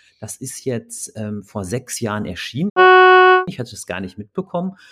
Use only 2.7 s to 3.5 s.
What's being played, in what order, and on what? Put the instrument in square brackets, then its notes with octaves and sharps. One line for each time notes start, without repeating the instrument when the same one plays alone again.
[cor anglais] F#4